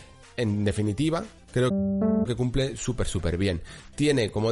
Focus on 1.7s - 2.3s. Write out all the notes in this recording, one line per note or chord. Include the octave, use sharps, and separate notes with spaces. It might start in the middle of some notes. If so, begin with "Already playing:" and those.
Already playing: G3
A3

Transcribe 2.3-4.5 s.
que cumple súper, súper bien. Tiene, como